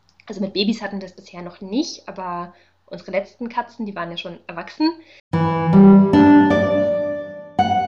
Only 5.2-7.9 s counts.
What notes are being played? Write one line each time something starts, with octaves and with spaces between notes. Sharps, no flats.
E3
G3
D4
D5
F#5